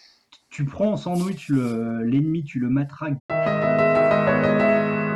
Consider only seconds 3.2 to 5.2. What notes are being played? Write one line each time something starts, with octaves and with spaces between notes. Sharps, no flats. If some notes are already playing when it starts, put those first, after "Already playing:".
D#3 E5
G#2 D#5
B3 E5
G#3 E5
D#3 E5
G#2 D#5
B3 C#5
G#3 D#5
D#3 E5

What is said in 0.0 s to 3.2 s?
tu prends en sandwich le- l'ennemi, tu le matraques.